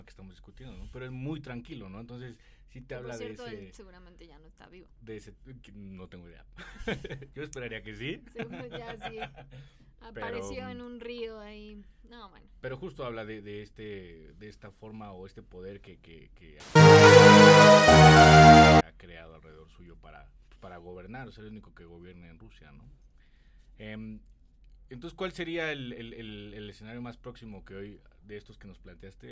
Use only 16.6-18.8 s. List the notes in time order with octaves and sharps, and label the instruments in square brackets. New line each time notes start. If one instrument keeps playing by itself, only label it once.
[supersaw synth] G#2 D#3 A#4
B4
D#5
D#2 D#3 F#5
F5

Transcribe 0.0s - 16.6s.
que estamos discutiendo, ¿no? Pero es muy tranquilo, ¿no? Entonces, sí te habla de ese... Él seguramente ya no está vivo. De ese... No tengo idea. Yo esperaría que sí. Seguro ya sí. Apareció en un río ahí. No, bueno. Pero justo habla de, de este de esta forma o este poder que, que, que